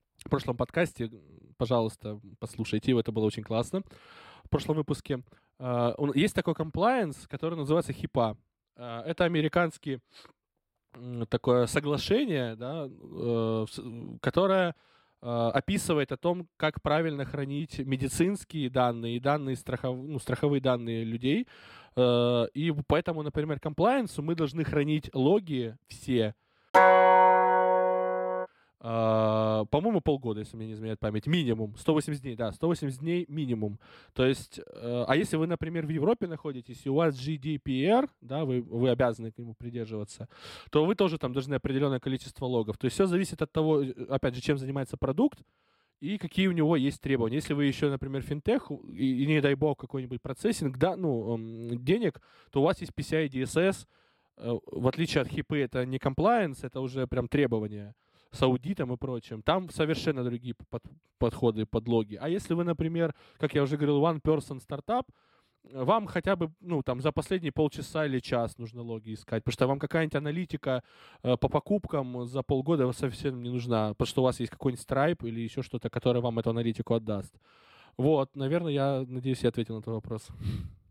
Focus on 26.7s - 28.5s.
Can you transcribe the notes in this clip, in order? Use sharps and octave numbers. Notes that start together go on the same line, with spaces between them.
F#3 B4 C#5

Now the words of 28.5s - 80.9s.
Uh, по-моему, полгода, если мне не изменяет память, минимум, 180 дней, да, 180 дней минимум. То есть, а если вы, например, в Европе находитесь, и у вас GDPR, да, вы, вы обязаны к нему придерживаться, то вы тоже там должны определенное количество логов. То есть все зависит от того, опять же, чем занимается продукт, и какие у него есть требования. Если вы еще, например, финтех, и, и не дай бог какой-нибудь процессинг, да, ну, денег, то у вас есть PCI DSS, э, в отличие от хипы, это не compliance, это уже прям требования с аудитом и прочим. Там совершенно другие под, подходы, подлоги. А если вы, например, как я уже говорил, one-person стартап, вам хотя бы, ну, там, за последние полчаса или час нужно логи искать, потому что вам какая-нибудь аналитика э, по покупкам за полгода совсем не нужна, потому что у вас есть какой-нибудь Stripe или еще что-то, которое вам эту аналитику отдаст. Вот, наверное, я надеюсь, я ответил на этот вопрос.